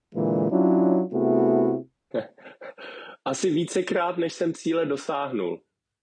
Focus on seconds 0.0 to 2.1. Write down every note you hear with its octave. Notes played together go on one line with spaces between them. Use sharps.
A#2 D3 E3 G#3
F#3 C#4 D4 E4 F4
C3 A3 B3 E4 F#4 G#4